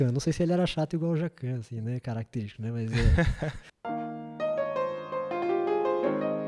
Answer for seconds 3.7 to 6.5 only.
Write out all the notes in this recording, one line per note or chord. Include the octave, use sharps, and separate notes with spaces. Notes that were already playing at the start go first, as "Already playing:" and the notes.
D#3 A#3 F5
D#5
C#5
C5
C5
F4
F4
G4
G#4
C5
D#3 G#3 C4 C#5
D#5